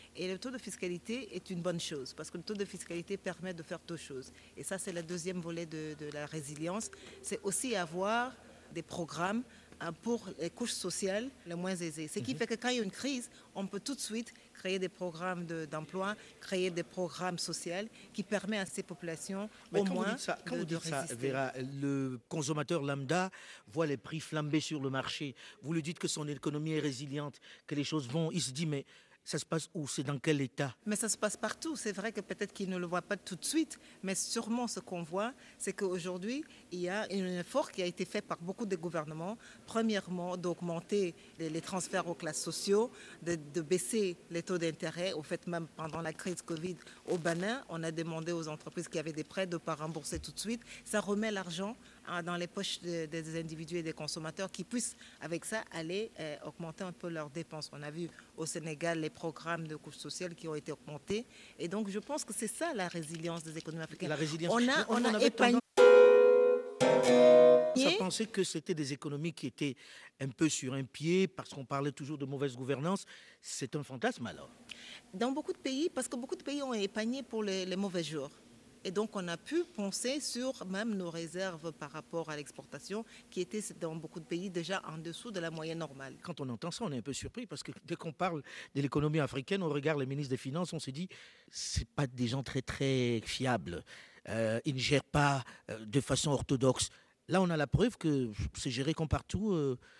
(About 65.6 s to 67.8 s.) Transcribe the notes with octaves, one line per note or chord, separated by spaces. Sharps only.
A#3 C4 F#4 G#4 A#4 B4
D#3 E3 G3 A3 A#3 C4
D#3 E3 B3 D#4 F4